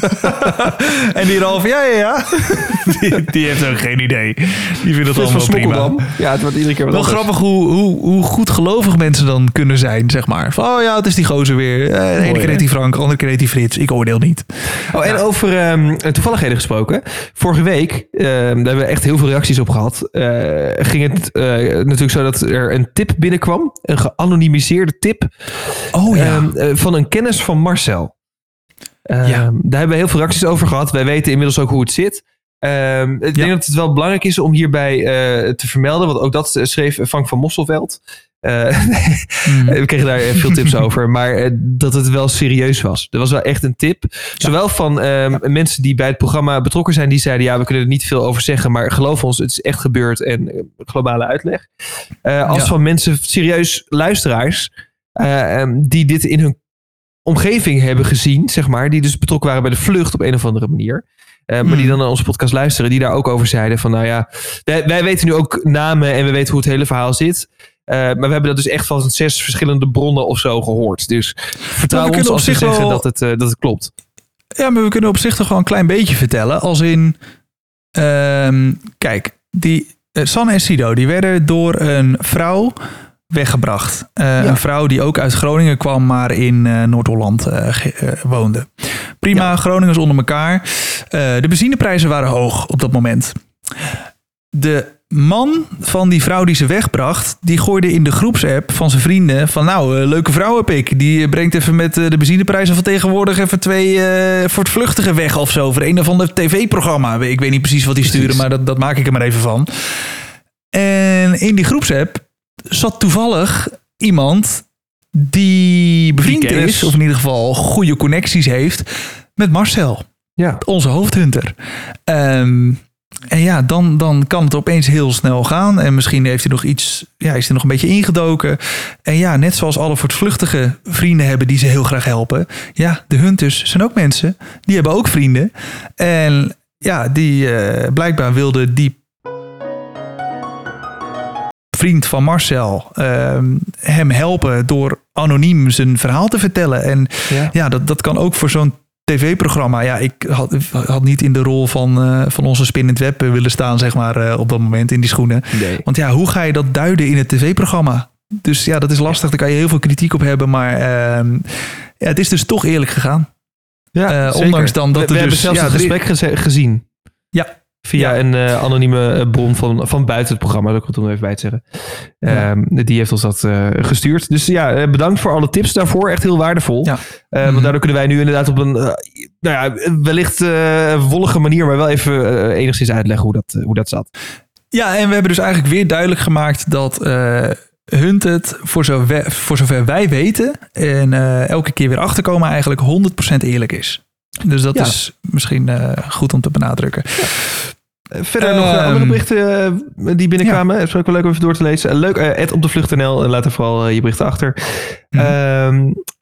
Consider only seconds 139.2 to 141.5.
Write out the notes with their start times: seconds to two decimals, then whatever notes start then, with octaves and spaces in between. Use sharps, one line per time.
139.25 C#3 B4
139.60 B3 D#4 C#5
139.95 C#3 D#5
140.19 F#5
140.30 B3 D#4
140.43 C#6
140.65 C#2 F#6
140.83 D#6
141.01 B2 B3 D#4 C#6
141.14 D#5
141.18 F#5
141.35 G#5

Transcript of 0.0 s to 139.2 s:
en die Ralf, ja, ja, ja. die, die heeft ook geen idee. Die vindt het Frits van allemaal prima. Smokkeldam. Ja, het wordt iedere keer Wel grappig hoe, hoe, hoe goed gelovig mensen dan kunnen zijn, zeg maar. Van, oh ja, het is die gozer weer. Eh, de ene keer heet die Frank, de andere keer heet die Frits. Ik oordeel niet. Oh, en over ehm, toevalligheden gesproken. Vorige week, ehm, daar hebben we echt heel veel reacties op gehad. eh, ging het eh, natuurlijk zo dat er een tip binnenkwam. Een geanonimiseerde tip. Oh ehm, eh, van een kennis van Marcel. Ehm, Ja. Daar hebben we heel veel reacties over gehad. Wij weten inmiddels ook hoe het zit. Ehm, ik denk dat het wel belangrijk is om hierbij eh, te vermelden. Want ook dat eh, schreef Frank van Mosselveld. Eh, Hmm. we kregen daar eh, veel tips over. Maar eh, dat het wel serieus was. Er was wel echt een tip. Zowel van ehm, mensen die bij het programma betrokken zijn. Die zeiden ja we kunnen er niet veel over zeggen. Maar geloof ons het is echt gebeurd. En globale uitleg. Als Ja. van mensen serieus luisteraars. eh, ehm, die dit in hun omgeving hebben gezien. Zeg maar. Die dus betrokken waren bij de vlucht op een of andere manier. Maar die Hmm. dan naar onze podcast luisteren. Die daar ook over zeiden van nou ja. Wij, wij weten nu ook namen. En we weten hoe het hele verhaal zit. Eh, maar we hebben dat dus echt van zes verschillende bronnen of zo gehoord. Dus vertrouw we ons als we zich zeggen wel- dat, het, eh, dat het klopt. Ja, maar we kunnen op zich toch wel een klein beetje vertellen. Als in, ehm, kijk, die eh, Sanne en Sido, die werden door een vrouw weggebracht. Eh, Een vrouw die ook uit Groningen kwam, maar in eh, Noord-Holland woonde. Prima, Groningers onder elkaar. Eh, de benzineprijzen waren hoog op dat moment. De man van die vrouw die ze wegbracht, die gooide in de groepsapp van zijn vrienden van nou, eh, leuke vrouw heb ik. Die brengt even met eh, de benzineprijzen van tegenwoordig even twee eh voortvluchtigen weg of zo. Voor een of ander tv-programma. Ik weet niet precies wat die sturen, maar dat, dat maak ik er maar even van. En in die groepsapp zat toevallig iemand die bevriend Die is, of in ieder geval goede connecties heeft, met Marcel Ja. onze hoofdhunter. Ehm, en ja, dan, dan kan het opeens heel snel gaan. En misschien heeft hij nog iets, ja, is hij nog een beetje ingedoken. En ja, net zoals alle voortvluchtige vrienden hebben die ze heel graag helpen. Ja, de hunters zijn ook mensen. Die hebben ook vrienden. En ja, die eh, blijkbaar wilde die